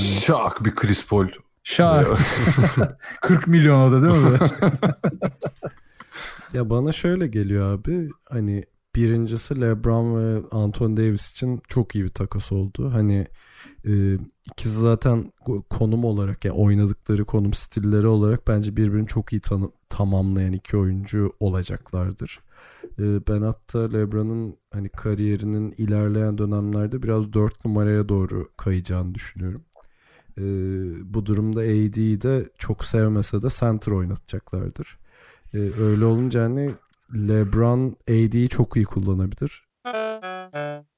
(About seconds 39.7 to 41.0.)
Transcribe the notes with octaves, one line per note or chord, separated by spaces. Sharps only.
B3
A3
F#3
D3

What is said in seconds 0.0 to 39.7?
Yani. Şak bir Chris Paul. Şak. 40 milyon o da değil mi? Ya bana şöyle geliyor abi hani birincisi LeBron ve Anthony Davis için çok iyi bir takas oldu. Hani e, ikisi zaten konum olarak yani oynadıkları konum stilleri olarak bence birbirini çok iyi tanı- tamamlayan iki oyuncu olacaklardır. E, ben hatta LeBron'un hani kariyerinin ilerleyen dönemlerde biraz dört numaraya doğru kayacağını düşünüyorum. E, bu durumda AD'yi de çok sevmese de center oynatacaklardır. Öyle olunca hani LeBron AD'yi çok iyi kullanabilir.